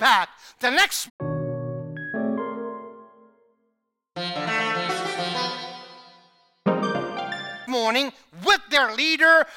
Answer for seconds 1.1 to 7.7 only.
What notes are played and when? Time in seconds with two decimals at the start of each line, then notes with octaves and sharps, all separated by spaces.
1.20 G#1 B2 D#3 D4 F#4 C#5
1.97 G#6
2.14 A3 C4 F#4 G#4 C#5 D5
2.38 A#4 C6
4.16 F3
4.36 D3
4.47 A3
4.60 A3
4.75 F3
4.89 F#4
5.05 G4
5.18 F3
5.35 B3
6.66 F3 G3 G#3 A#3 C4 D#4
6.82 D6 G6
6.95 C#3 D4 F4
7.17 F5 G5
7.32 A6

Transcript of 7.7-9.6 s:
morning, with their leader,